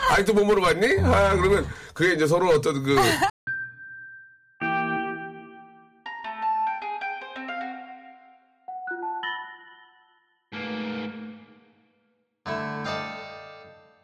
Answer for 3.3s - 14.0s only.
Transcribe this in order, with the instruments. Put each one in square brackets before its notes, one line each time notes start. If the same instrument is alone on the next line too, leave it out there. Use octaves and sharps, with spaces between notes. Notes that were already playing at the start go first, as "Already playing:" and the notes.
[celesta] G6
[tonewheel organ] E3 A#3 E4 [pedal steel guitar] G4 [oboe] G5
[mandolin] A#5
A3
A5
G5
G#4
G5
C5
C4
F5
F#4
[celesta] F#5
F4 F#6
A5
B5 E6 A6 A#6 F#7 G7
[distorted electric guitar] G#2 A#3 [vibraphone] A3 B4
[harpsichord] D3 A3 E4
A4 D5 D#5 F5 G5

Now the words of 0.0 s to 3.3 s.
아직도 뭐 물어봤니? 아, 그러면 그게 이제 서로 어떤 그, 어,